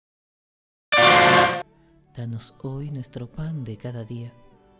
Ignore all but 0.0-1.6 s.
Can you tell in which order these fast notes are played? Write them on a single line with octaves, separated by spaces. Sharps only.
D5 F4 F#4 C5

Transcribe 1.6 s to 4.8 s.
Danos hoy nuestro pan de cada día.